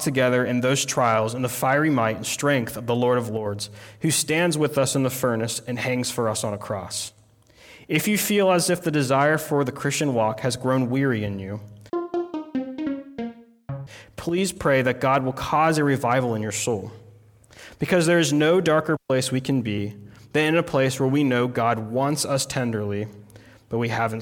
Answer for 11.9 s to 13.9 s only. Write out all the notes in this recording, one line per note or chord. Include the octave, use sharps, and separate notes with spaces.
F4
F4
D#4
C4
D#4
C#4
A#3
C#3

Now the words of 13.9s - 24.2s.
please pray that God will cause a revival in your soul. Because there is no darker place we can be than in a place where we know God wants us tenderly, but we haven't